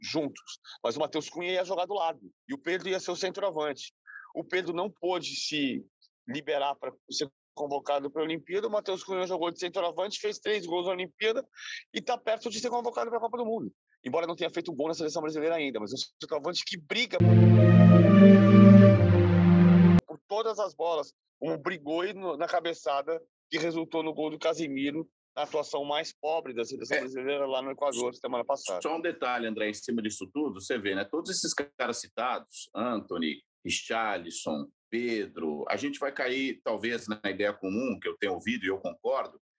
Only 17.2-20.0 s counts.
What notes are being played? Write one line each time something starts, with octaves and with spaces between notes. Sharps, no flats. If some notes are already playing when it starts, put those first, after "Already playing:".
Already playing: A2 F3
D#5
A2 G3 D5
G2 F3